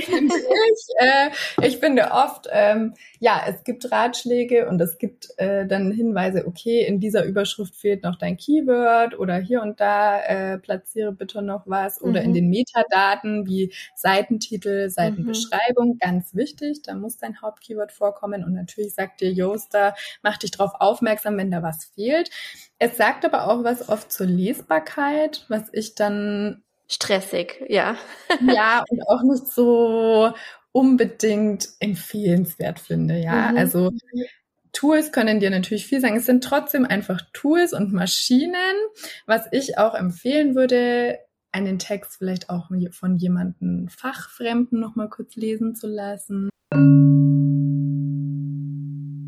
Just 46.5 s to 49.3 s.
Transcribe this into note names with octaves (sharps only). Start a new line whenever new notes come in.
D3 C#4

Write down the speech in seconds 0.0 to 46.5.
Finde ich. Äh, ich finde oft, ähm, ja, es gibt Ratschläge und es gibt äh, dann Hinweise, okay, in dieser Überschrift fehlt noch dein Keyword oder hier und da äh, platziere bitte noch was oder mhm. in den Metadaten wie Seitentitel, Seitenbeschreibung, mhm. ganz wichtig, da muss dein Hauptkeyword vorkommen und natürlich sagt dir Yoast da, mach dich darauf aufmerksam, wenn da was fehlt. Es sagt aber auch was oft zur Lesbarkeit, was ich dann stressig, ja. ja, und auch nicht so unbedingt empfehlenswert finde, ja. Mhm. Also Tools können dir natürlich viel sagen. Es sind trotzdem einfach Tools und Maschinen. Was ich auch empfehlen würde, einen Text vielleicht auch von jemandem Fachfremden nochmal kurz lesen zu lassen, mhm.